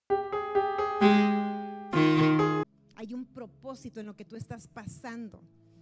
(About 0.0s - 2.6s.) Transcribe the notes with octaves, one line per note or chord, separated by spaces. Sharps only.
G4
G#4
G4
G#4
G#3 G4
D#3 F4
G#4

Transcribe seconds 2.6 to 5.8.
Hay un propósito en lo que tú estás pasando.